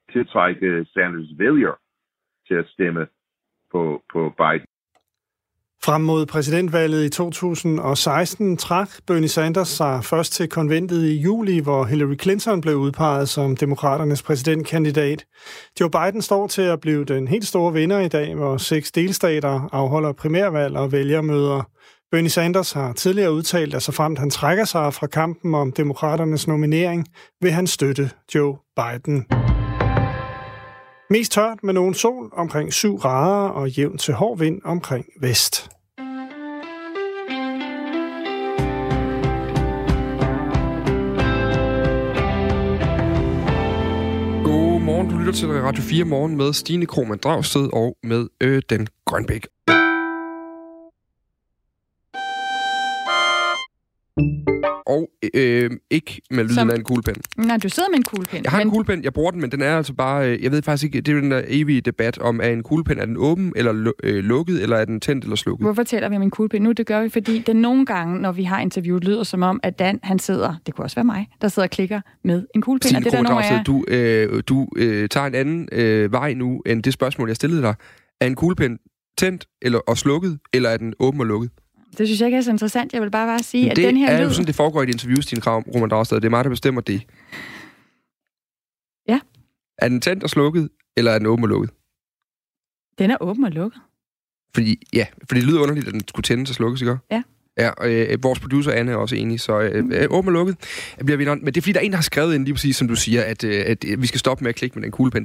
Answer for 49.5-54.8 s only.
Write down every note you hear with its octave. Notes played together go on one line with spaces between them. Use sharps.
E4 F#5 G5
G5
F4 D5 D#5 C6
C#2 D3 E3 E7
A1 D4 G4 A4 C7
D5 G5 A#5 C6 C#6 D#6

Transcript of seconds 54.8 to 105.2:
Og øh, ikke med lyden Som... af en kuglepen. Nej, du sidder med en kuglepen. Jeg har men... en kuglepen, jeg bruger den, men den er altså bare... Øh, jeg ved faktisk ikke, det er den der evige debat om, er en kuglepen, er den åben eller øh, lukket, eller er den tændt eller slukket? Hvorfor taler vi om en kuglepen nu? Det gør vi, fordi det nogle gange, når vi har interviewet, lyder som om, at Dan, han sidder, det kunne også være mig, der sidder og klikker med en kuglepen. Stine det der nogle af... du, øh, du øh, tager en anden øh, vej nu, end det spørgsmål, jeg stillede dig. Er en kuglepen tændt eller, og slukket, eller er den åben og lukket? Det synes jeg ikke er så interessant. Jeg vil bare, bare sige, Men at den her lyd... Det er jo sådan, det foregår i et interview, Stine Krav, Roman Dragsted. Det er mig, der bestemmer det. Ja. Er den tændt og slukket, eller er den åben og lukket? Den er åben og lukket. Fordi, ja, fordi det lyder underligt, at den skulle tændes og slukkes, ikke? Ja. Ja, og øh, vores producer Anne er også enig, så øh, mm. åben og lukket bliver vi Men det er fordi, der er en, der har skrevet ind lige præcis, som du siger, at, øh, at vi skal stoppe med at klikke med den kuglepen.